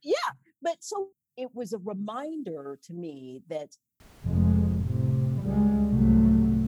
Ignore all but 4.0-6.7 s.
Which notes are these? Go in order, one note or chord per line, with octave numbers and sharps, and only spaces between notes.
F1 F2 G#3
A2 C3
C#2 G3 G#3
C2 G#2 C3 F#3 A3